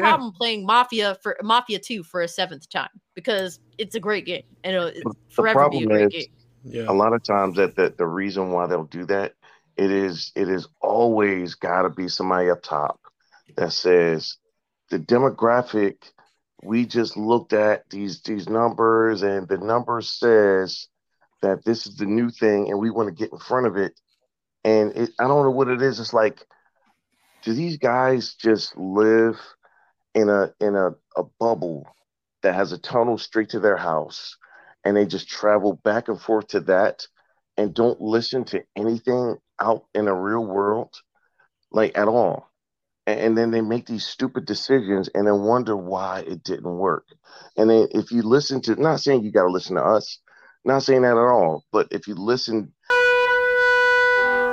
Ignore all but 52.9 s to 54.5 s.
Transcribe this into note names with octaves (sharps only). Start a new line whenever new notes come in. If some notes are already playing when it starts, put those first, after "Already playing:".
Already playing: B4
B4
B3 G4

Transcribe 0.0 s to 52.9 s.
problem playing mafia for mafia 2 for a seventh time because it's a great game and it'll it's The forever be a great is- game Yeah. a lot of times that the, the reason why they'll do that it is it is always got to be somebody up top that says the demographic we just looked at these these numbers and the number says that this is the new thing and we want to get in front of it. And it i don't know what it is it's like do these guys just live in a in a, a bubble that has a tunnel straight to their house and they just travel back and forth to that and don't listen to anything out in the real world like at all? And, and then they make these stupid decisions and then wonder why it didn't work. And then if you listen to not saying you got to listen to us not saying that at all but if you listen